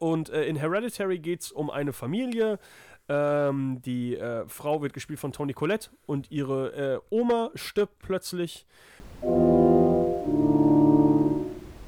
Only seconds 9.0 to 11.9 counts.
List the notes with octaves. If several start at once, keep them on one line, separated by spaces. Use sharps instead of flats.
E2 F3 B3 F4 G4 D#5
A2 D3 D4 D#4 F4 F#4